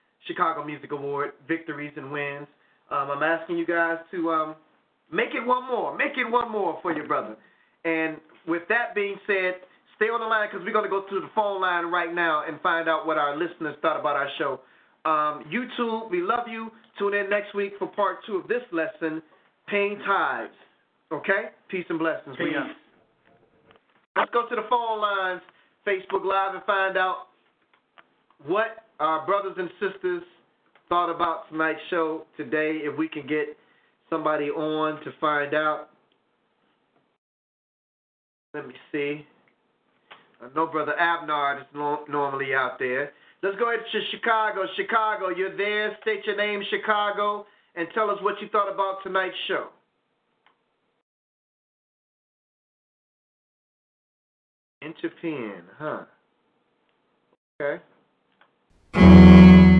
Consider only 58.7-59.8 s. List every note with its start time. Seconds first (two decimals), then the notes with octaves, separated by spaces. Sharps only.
58.95 E2 F#3